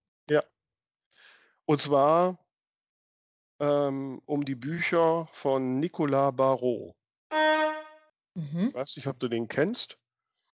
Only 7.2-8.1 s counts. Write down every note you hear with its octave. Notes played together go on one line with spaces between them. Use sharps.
D#4